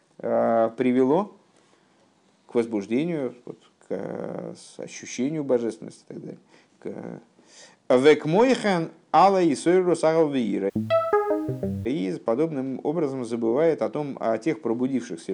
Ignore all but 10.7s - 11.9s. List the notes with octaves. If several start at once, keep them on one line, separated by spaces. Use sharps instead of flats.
A2
E5
G#4
D#4
C3
G2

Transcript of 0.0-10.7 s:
э, привело к возбуждению, вот, к э, ощущению божественности и так далее. К... Век мойхан ала и вира,